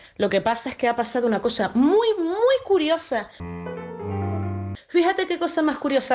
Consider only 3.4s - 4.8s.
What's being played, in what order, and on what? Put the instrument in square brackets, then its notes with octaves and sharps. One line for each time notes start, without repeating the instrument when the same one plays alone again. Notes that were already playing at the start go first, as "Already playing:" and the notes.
Already playing: [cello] F2
[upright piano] B4
A4
A#4
[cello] G2 [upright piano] G#4
[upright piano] G4
F4
E4
F4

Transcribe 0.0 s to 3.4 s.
Lo que pasa es que ha pasado una cosa muy, muy curiosa.